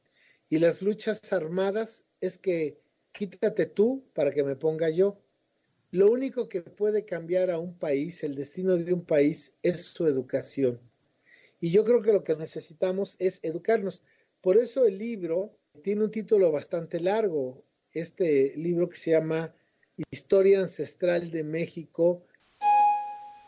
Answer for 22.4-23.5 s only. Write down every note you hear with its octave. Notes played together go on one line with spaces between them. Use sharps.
G#5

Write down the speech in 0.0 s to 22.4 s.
Y las luchas armadas es que quítate tú para que me ponga yo. Lo único que puede cambiar a un país, el destino de un país, es su educación. Y yo creo que lo que necesitamos es educarnos. Por eso el libro tiene un título bastante largo, este libro que se llama Historia Ancestral de México,